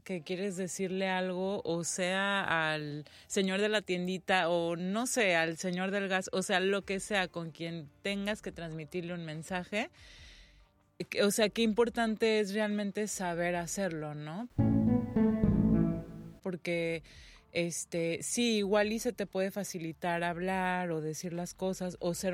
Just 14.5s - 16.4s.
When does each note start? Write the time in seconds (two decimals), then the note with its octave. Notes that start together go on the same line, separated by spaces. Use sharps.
14.58 A1 A2 C#4
14.87 B3
15.16 A3
15.43 A1 G#3
15.47 A2
15.73 E3